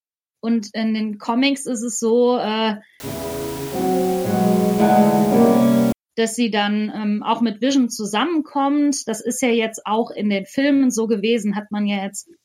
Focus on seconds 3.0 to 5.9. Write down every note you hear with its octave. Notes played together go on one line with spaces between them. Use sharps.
E2 C#3
F#3 C4 F#4
B2 F#3 G#3 F#4
D2 E3 G#3 D#4 F#5 A5
C3 G3 A#3 B3 C#4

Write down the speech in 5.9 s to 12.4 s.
dass sie dann ähm, auch mit Vision zusammenkommt. Das ist ja jetzt auch in den Filmen so gewesen, hat man ja jetzt